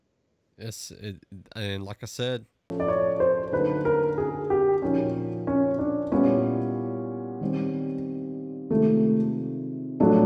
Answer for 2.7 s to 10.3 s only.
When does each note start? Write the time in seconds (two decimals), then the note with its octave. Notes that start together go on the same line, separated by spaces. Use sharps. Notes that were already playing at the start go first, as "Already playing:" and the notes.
Already playing: A2 F3 A3 C#4
2.80 D5
2.88 C#5
3.20 C5
3.52 D3 F#3 A#3 D#4 B4
3.85 A#4
4.18 G#4
4.50 G4
4.82 A#2 F3 A#3 C#4 D#4 F#4
5.47 C#4
5.79 D4
6.12 A#2 G3 B3 C#4 E4 G4
7.41 D#3 G3 C4
8.70 C3 D#3 G#3 A3 C4 F4
10.00 A2 F3 F#3 A3 D4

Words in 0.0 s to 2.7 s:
It's it, and like I said,